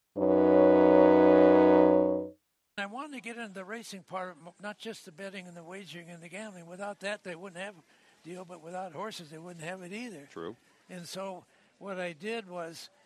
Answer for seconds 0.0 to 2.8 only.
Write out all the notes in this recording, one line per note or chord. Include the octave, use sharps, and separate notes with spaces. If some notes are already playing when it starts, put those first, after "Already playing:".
F#2 D#4 B4 C#5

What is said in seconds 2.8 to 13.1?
I wanted to get into the racing part, not just the betting and the wagering and the gambling. Without that, they wouldn't have deal. But without horses, they wouldn't have it either. True. And so what I did was